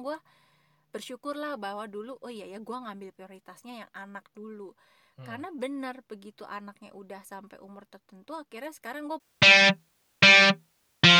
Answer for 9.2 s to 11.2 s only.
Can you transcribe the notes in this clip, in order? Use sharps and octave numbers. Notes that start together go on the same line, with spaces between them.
G3
G3
F3